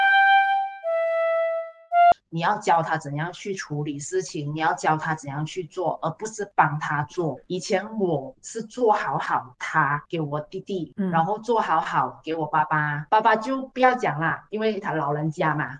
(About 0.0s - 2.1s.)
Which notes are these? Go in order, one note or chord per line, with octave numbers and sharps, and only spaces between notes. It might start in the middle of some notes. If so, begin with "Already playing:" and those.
Already playing: G5
E5
F5